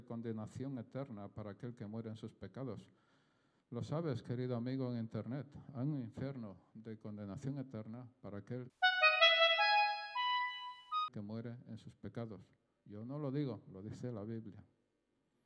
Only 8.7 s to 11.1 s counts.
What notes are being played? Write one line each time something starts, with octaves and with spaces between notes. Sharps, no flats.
F#5
D#5
E5
E5
G#5
B5
D#6